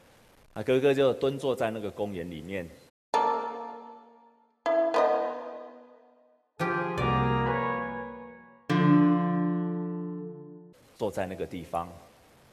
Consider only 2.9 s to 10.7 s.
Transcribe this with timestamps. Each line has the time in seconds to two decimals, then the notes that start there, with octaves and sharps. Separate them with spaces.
3.14 A#3 A4
4.66 E4
4.94 B3 C5 D#5
6.59 F3 F4 G4 G#4
6.98 C2 A#3 F#4 D5 A#5
7.46 B4 C#5 G#5 B5
8.69 D3 F3